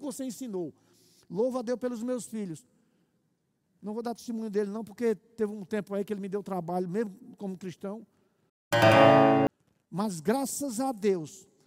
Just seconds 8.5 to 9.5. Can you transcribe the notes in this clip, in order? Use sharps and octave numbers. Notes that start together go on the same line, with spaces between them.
A#2
A2
C#3